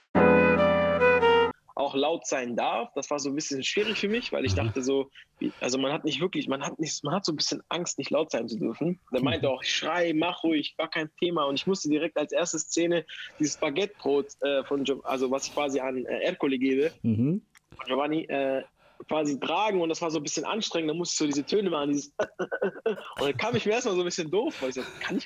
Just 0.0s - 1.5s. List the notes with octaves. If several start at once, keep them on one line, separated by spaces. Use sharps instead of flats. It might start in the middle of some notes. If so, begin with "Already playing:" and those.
F2 F3 G#3 B3 D4 B4 D5
D5
B4
A#4